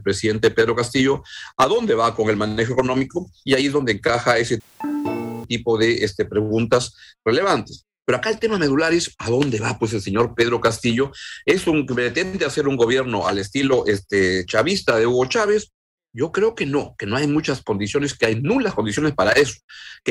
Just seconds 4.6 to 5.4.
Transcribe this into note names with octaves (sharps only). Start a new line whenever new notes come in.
D4 A5
A#2 F4 A4 E5 A5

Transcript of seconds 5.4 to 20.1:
tipo de este, preguntas relevantes. Pero acá el tema medular es a dónde va pues el señor Pedro Castillo. Es un que pretende hacer un gobierno al estilo este, chavista de Hugo Chávez. Yo creo que no, que no hay muchas condiciones, que hay nulas condiciones para eso. Que